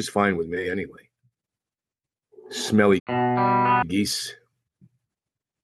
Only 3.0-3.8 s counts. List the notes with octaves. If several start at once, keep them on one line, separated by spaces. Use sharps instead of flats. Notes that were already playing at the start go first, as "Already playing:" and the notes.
B2
G3
B3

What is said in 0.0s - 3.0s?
is fine with me anyway. Smelly